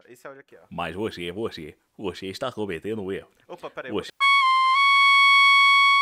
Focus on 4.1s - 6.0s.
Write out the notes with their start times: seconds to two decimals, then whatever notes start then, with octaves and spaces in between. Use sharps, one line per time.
4.21 C#6
4.42 C6
4.75 C#6